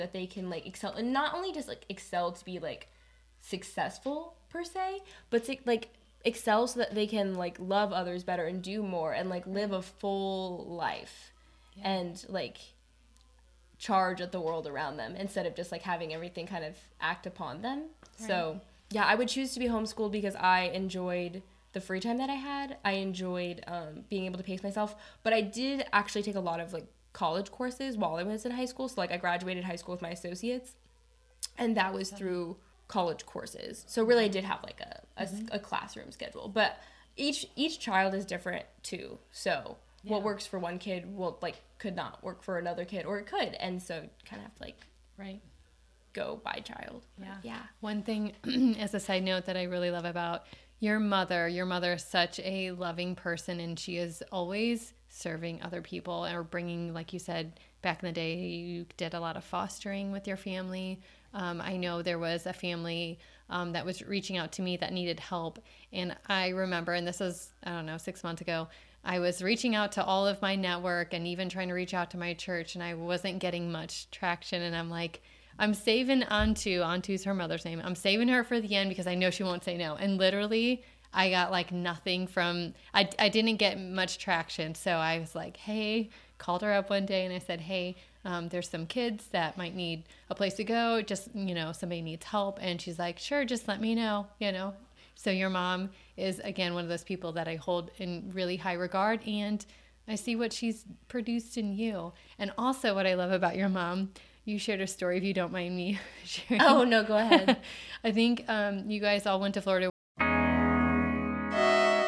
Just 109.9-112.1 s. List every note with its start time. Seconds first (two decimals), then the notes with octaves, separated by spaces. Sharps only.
110.21 E2 G#3 C#4 D#4
111.54 F#4 D#5 E5